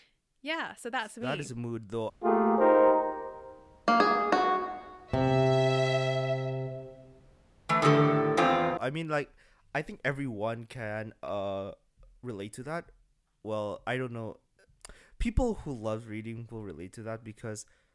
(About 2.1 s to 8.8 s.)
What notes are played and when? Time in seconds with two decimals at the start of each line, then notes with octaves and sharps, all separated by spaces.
2.23 A3 A#3 F4 G4 G#4
2.58 D#4 G4 A#4 C5
3.88 A#3
4.00 G#4
4.32 F#4
5.13 C3 E5
7.69 E3 A3
7.82 A2 D3 D#3 G4 A4
8.37 E2 C4 F4